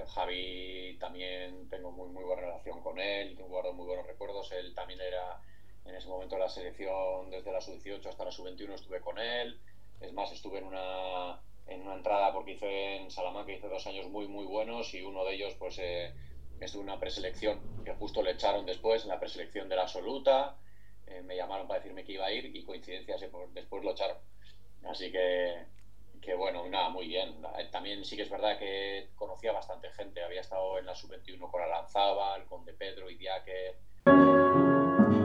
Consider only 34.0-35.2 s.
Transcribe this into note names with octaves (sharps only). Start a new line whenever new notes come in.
F#2 C#4 C#5
C#3 F3
G#2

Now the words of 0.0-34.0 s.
Javi también tengo muy, muy buena relación con él, guardo muy buenos recuerdos. Él también era en ese momento la selección, desde la sub-18 hasta la sub-21 estuve con él. Es más, estuve en una, en una entrada porque hice en Salamanca, hice dos años muy, muy buenos y uno de ellos, pues, eh, estuve en una preselección que justo le echaron después, en la preselección de la absoluta. Eh, me llamaron para decirme que iba a ir y coincidencias, después lo echaron. Así que, que bueno, nada, muy bien. También sí que es verdad que conocía bastante gente. Había estado en la sub-21 con Alanzábal, con De Pedro, Idiáquez,